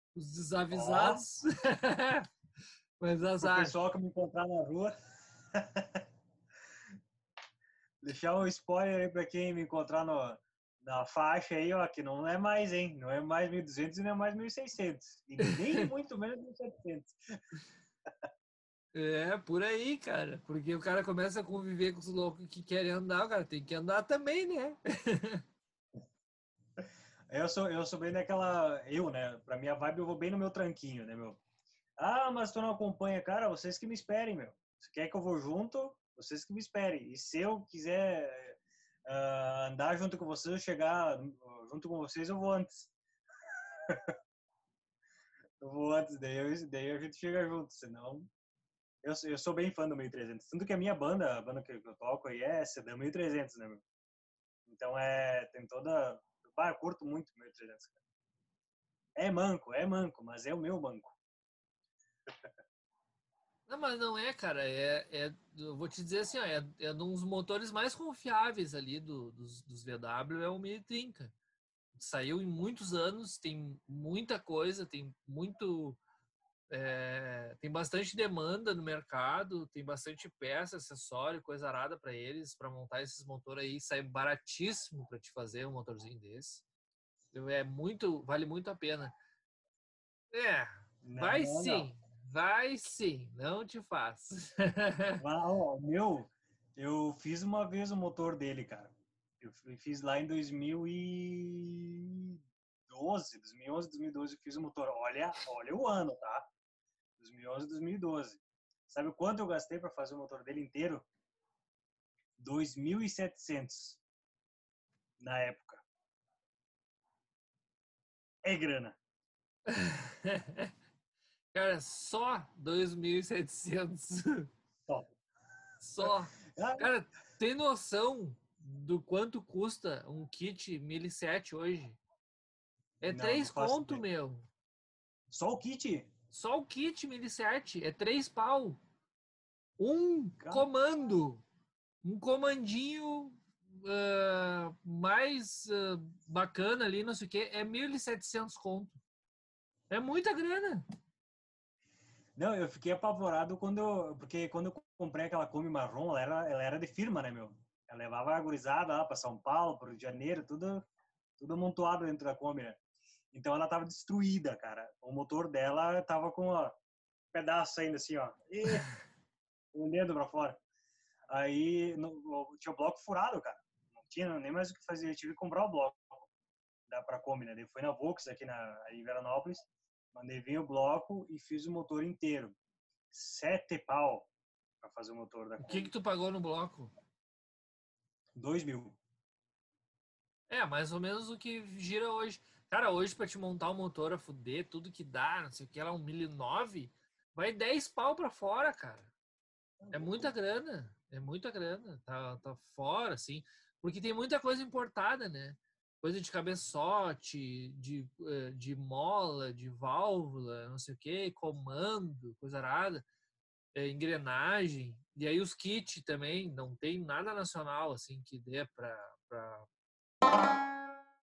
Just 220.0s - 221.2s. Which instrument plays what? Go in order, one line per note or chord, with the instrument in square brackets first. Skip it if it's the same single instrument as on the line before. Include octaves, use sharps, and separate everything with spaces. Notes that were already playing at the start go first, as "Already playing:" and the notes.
[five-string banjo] C4
D4
G#3
G3
C#4